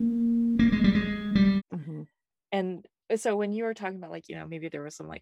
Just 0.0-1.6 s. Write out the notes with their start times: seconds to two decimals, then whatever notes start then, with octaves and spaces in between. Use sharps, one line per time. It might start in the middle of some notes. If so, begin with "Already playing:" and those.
Already playing: A#3
0.59 A#3
0.72 G#3
0.84 G3
0.95 G#3
1.35 G3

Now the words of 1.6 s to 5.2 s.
Mm-hmm. and so when you were talking about like you know maybe there was some like